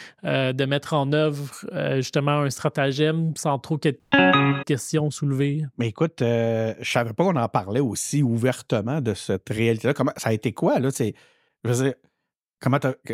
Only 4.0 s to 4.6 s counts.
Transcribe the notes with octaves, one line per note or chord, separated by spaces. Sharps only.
C#4
F#3
C#3 D#6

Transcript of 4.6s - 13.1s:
questions soulevées. Mais écoute, euh, je savais pas qu'on en parlait aussi ouvertement de cette réalité-là. Comment ça a été quoi, là? C'est, je veux dire, comment